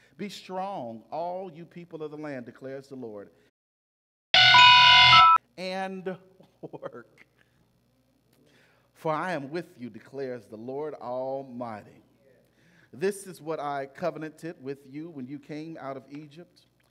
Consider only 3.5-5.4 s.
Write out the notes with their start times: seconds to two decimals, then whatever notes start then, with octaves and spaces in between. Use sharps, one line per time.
4.35 F5 F#5
4.54 B5 D#7
5.13 E6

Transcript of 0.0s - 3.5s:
Be strong, all you people of the land, declares the Lord